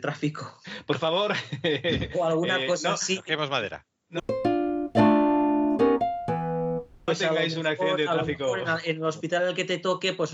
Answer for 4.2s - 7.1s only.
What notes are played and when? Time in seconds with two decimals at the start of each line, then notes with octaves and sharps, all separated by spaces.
4.29 C5
4.44 D4 F4
4.95 A3 D4 F4 D5 E5 F5
5.79 B3 C#4 D#4 G4 A#4
6.01 F5
6.28 E3 B3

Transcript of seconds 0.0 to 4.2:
tráfico Por favor, o alguna eh, cosa no, así, madera. no